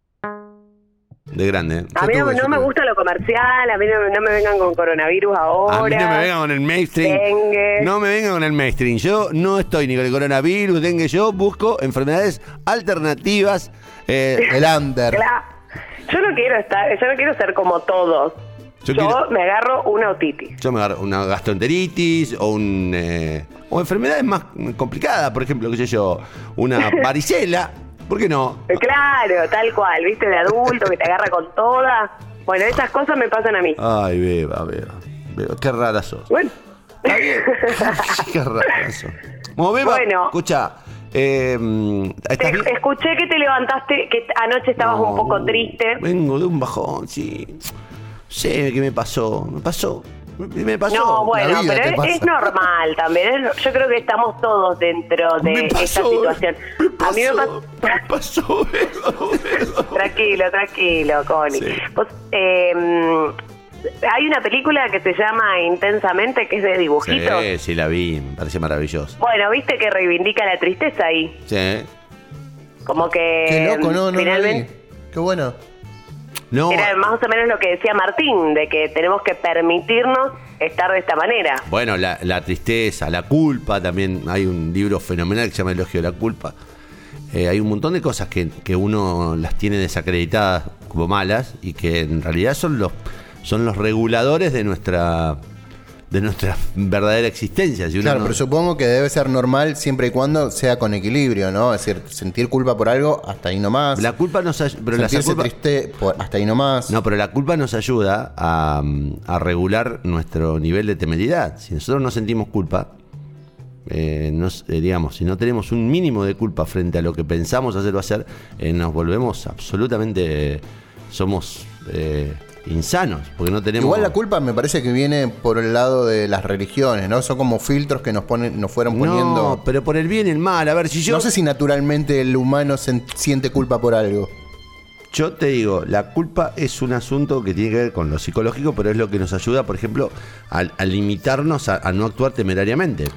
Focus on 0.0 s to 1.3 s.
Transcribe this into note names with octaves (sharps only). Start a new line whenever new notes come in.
G#3